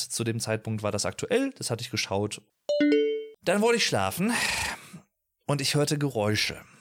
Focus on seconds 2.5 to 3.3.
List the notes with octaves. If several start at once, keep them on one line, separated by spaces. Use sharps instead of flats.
D5
D4
A4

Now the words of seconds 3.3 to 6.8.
Dann wollte ich schlafen und ich hörte Geräusche.